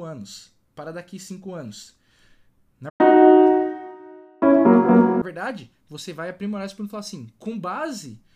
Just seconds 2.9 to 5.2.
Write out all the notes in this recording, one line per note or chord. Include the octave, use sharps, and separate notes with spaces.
D#4 F#4
C#4 E4
F#3 A#3
B3
F#3 A#3